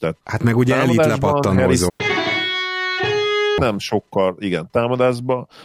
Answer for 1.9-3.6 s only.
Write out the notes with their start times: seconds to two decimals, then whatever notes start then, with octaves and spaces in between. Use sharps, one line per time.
2.01 G#4
2.10 F#4
2.18 E4
2.27 F#4
3.04 G#4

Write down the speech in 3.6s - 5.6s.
nem sokkal, igen, támadásban,